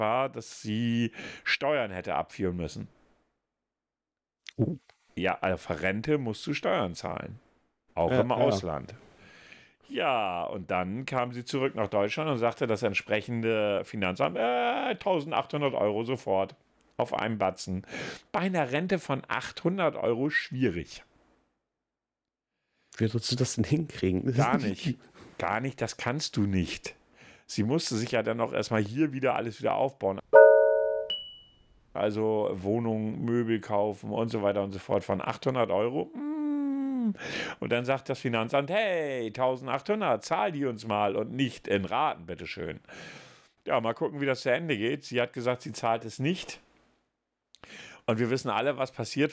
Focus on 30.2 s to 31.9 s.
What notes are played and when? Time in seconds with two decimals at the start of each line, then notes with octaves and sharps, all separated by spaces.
30.33 A4 C#5 D#5 A#5 F#6
31.10 F#7